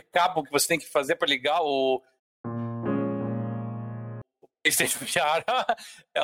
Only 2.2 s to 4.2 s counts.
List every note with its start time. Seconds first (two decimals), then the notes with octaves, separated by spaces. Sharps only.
2.44 A#2
2.83 F3 G#3 C#4
3.21 A#2